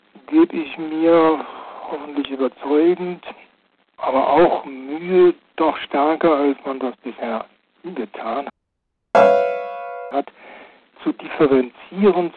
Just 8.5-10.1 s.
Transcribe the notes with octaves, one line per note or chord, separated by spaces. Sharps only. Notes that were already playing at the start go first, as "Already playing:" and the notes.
B4 C#5 E5 F5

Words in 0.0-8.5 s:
gebe ich mir hoffentlich überzeugend, aber auch Mühe, doch stärker als man das bisher getan